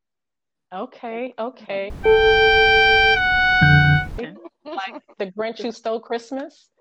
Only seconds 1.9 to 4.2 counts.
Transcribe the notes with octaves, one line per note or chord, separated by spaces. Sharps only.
A4 G5
F#5
F2 D3 G6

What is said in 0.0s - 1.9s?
Okay, okay.